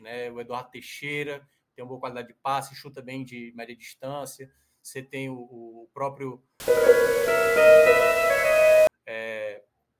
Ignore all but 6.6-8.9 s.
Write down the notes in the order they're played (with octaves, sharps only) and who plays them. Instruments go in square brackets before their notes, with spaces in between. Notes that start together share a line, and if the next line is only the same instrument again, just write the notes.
[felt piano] B4 [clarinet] D#5
[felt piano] A#4
[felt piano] B4 [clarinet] C#5
[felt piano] A#4 [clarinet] E5
[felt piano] A#4 [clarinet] D#5
[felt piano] B4 [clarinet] E5
[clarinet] E5
E5
C#5
D#5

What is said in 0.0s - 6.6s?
Né? O Eduardo Teixeira tem uma boa qualidade de passe, chuta bem de média distância. Você tem o, o próprio,